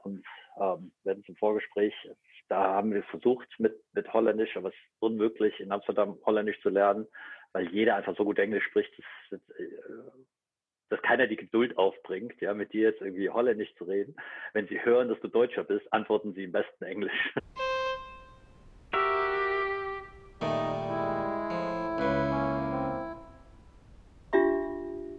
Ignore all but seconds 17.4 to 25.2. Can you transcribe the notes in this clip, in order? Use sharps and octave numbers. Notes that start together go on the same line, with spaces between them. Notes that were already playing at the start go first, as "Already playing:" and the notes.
C5
F#4 G4 A#4 E5
A#2 D#3 G3 A3 D#4
G#3 E4
A2 F3
C#2 C#3 B4
A#3 C#4
C4
D4 F4 G4 E5 C6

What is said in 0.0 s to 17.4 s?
und ähm, werden zum Vorgespräch, da haben wir versucht mit mit Holländisch, aber es ist unmöglich in Amsterdam Holländisch zu lernen, weil jeder einfach so gut Englisch spricht, dass, dass keiner die Geduld aufbringt, ja, mit dir jetzt irgendwie Holländisch zu reden. Wenn sie hören, dass du Deutscher bist, antworten sie im besten Englisch.